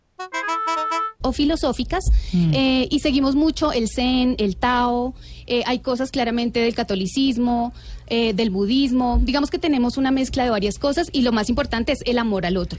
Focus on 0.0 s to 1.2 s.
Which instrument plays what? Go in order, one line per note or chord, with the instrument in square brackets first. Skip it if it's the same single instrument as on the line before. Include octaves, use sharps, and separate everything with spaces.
[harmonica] F#4
[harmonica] E4 [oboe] C5
[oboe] G#4
[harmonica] E4 [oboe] A4
[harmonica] E4
D#4
E4
[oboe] A4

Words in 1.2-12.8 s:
o filosóficas eh, y seguimos mucho el Zen, el Tao. eh, hay cosas claramente del catolicismo, eh, del budismo. Digamos que tenemos una mezcla de varias cosas y lo más importante es el amor al otro